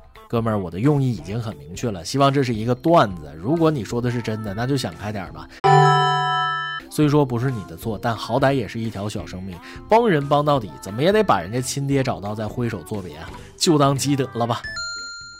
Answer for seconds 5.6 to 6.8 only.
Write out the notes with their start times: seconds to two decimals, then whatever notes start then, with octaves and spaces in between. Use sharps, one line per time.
5.64 D3 G4 F#5 G5 B5 E6 A6
5.82 E6 G#6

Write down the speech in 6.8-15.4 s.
虽说不是你的错，但好歹也是一条小生命，帮人帮到底，怎么也得把人家亲爹找到再挥手作别啊，就当积德了吧。